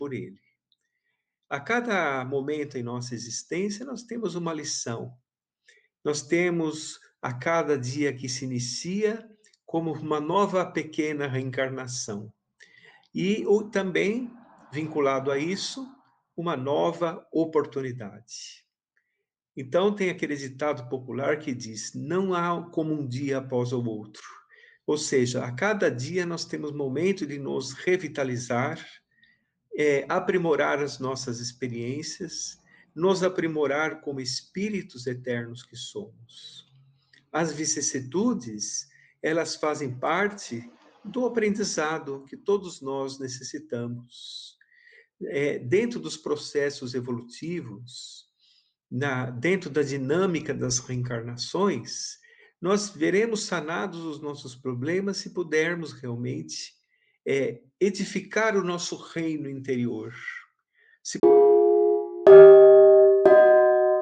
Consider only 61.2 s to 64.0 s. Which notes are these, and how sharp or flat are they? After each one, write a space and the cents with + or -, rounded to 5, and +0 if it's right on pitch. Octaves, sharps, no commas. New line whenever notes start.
F4 +0 G#4 +0
G4 +0 D#5 +0
F#4 +0 D#5 -5